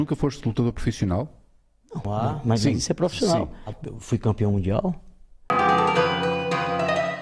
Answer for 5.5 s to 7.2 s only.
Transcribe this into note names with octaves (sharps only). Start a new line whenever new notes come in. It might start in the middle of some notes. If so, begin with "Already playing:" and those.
Already playing: F2 C#3 G#3 B3
G4
G#4
A4
A#4
F2 C#3 B4
B4
F2 C#3 B4
E5
D#5
E5